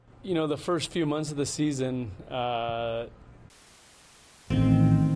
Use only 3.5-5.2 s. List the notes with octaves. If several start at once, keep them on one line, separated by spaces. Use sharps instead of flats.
A1 D#3 C4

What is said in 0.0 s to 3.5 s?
you know, the first few months of the season uh,